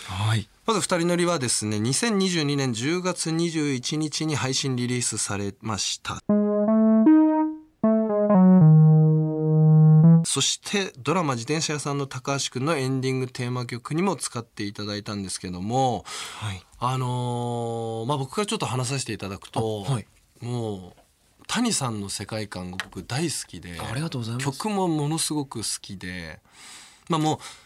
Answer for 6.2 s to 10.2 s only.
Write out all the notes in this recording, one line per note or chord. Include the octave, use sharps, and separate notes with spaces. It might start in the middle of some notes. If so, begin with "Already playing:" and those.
G#3
A3
D#4
A3
G#3
G#3
F#3
D#3
E3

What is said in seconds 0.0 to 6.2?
はい。まず二人乗りはですね、2022年10月21日に配信リリースされました。